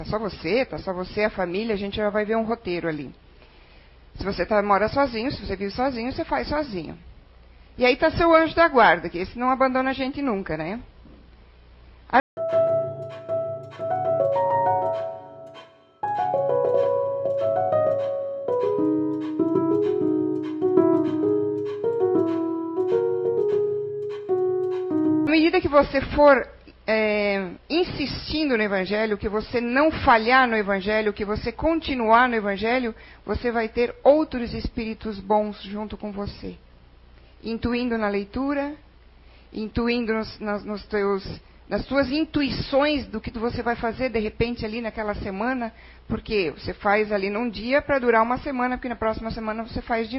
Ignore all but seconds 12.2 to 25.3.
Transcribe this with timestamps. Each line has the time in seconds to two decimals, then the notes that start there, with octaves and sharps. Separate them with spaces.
12.37 E5
12.53 E5
12.67 E5
13.29 E5
13.79 E5
13.90 F#5
14.05 E5
14.20 C#5
14.36 A#5
14.50 A#5
14.66 F#5
14.82 E5
16.03 G#5
16.18 F#5
16.34 C#5
16.49 B4
16.65 B4
16.74 C#5
16.83 B4
17.25 C#5
17.41 E5
17.56 F#5
17.72 D#5
17.86 C#5
18.48 B4
18.63 G#4
18.78 D#4
19.39 E4
19.55 E4
19.71 G#4
19.86 F#4
20.01 D#4
20.62 F#4
20.77 E4
20.93 D#4
21.07 D#4
21.23 G#4
21.84 A#4
22.00 F#4
22.15 E4
22.76 F#4
22.92 A#4
23.25 A#4
23.37 G#4
23.52 G#4
24.29 F#4
24.90 D#4
25.05 D#4